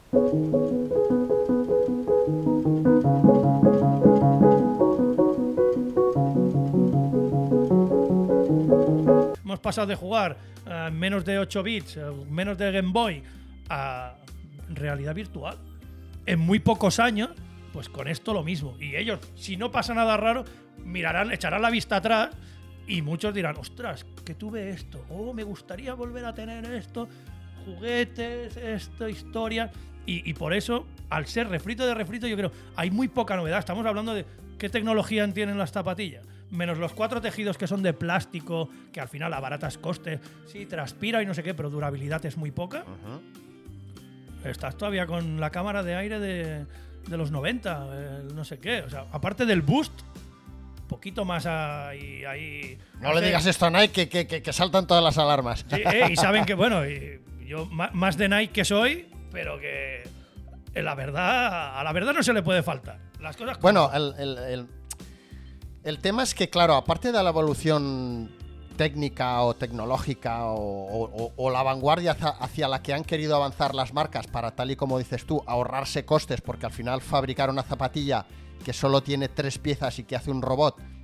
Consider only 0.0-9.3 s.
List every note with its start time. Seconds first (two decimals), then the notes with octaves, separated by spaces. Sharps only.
0.13 B3 G#4 C#5
0.32 D#3
0.52 B3 G#4 C#5
0.71 B3
0.91 G#4 B4
1.10 B3
1.29 G#4 B4
1.49 B3
1.68 G#4 B4
1.88 B3
2.07 G#4 B4
2.27 D#3
2.46 B3 D#4
2.65 D#3
2.85 B3 D#4
3.04 C#3
3.24 G#3 B3 G#4 C#5
3.43 C#3
3.63 G#3 B3 G#4 C#5
3.81 C#3
4.01 G#3 C#4 G#4 B4
4.21 C#3
4.41 G#3 C#4 G#4 B4
4.60 B3
4.79 D#4 F#4 C#5
4.99 B3
5.18 D#4 F#4 C#5
5.37 B3
5.57 F#4 B4
5.76 B3
5.96 F#4 B4
6.15 C#3
6.35 F#3 B3
6.54 C#3
6.73 F#3 B3
6.93 C#3
7.13 B3 G#4
7.32 C#3
7.51 B3 G#4
7.70 F#3
7.90 C#4 G#4 B4
8.10 F#3
8.29 C#4 G#4 B4
8.49 D#3
8.68 B3 G#4 C#5
8.87 D#3
9.06 B3 G#4 C#5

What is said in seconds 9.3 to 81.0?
Hemos pasado de jugar a menos de 8 bits, eh, menos de Game Boy, a realidad virtual. En muy pocos años Pues con esto lo mismo. Y ellos, si no pasa nada raro, mirarán, echarán la vista atrás y muchos dirán, ostras, que tuve esto, oh, me gustaría volver a tener esto, juguetes, esto, historia. Y, y por eso, al ser refrito de refrito, yo creo, hay muy poca novedad. Estamos hablando de qué tecnología tienen las zapatillas. Menos los cuatro tejidos que son de plástico, que al final abaratas costes, sí, transpira y no sé qué, pero durabilidad es muy poca. Estás todavía con la cámara de aire de, de los 90, eh, no sé qué. O sea, aparte del boost, poquito más ahí. ahí No le sé. digas esto a Nike que, que- que- que saltan todas las alarmas. Sí, eh, y saben que, bueno, y yo más de Nike que soy, pero que la verdad, a la verdad no se le puede faltar. Las cosas Bueno, el, el- el- el tema es que, claro, aparte de la evolución técnica o tecnológica o, o- la vanguardia hacia, hacia la que han querido avanzar las marcas para, tal y como dices tú, ahorrarse costes, porque al final fabricar una zapatilla que solo tiene tres piezas y que hace un robot